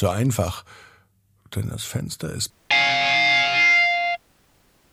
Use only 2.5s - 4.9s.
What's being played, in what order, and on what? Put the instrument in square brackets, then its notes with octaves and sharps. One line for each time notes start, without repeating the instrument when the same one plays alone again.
[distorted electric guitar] F5 G#5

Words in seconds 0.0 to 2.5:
so einfach, denn das Fenster ist